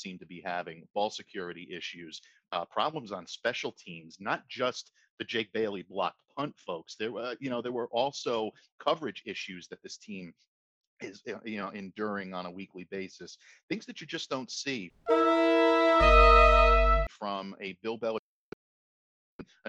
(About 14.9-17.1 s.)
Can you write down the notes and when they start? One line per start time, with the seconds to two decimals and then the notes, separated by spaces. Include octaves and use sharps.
15.09 E4 A#4 E5
16.00 G1 D#5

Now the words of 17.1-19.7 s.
from a Bill Belichick a